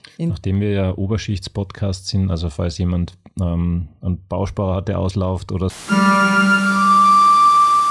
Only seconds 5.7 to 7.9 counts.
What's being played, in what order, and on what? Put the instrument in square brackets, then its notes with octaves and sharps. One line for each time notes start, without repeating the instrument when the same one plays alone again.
[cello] G3 [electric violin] F6
[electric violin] D6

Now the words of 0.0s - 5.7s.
Nachdem wir ja Oberschichtspodcast sind, also falls jemand ähm, einen Bausparer hat, der auslauft oder